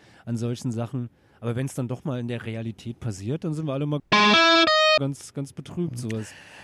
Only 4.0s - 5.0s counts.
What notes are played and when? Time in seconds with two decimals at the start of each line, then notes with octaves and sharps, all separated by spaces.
4.13 G#3
4.33 E4
4.67 D#5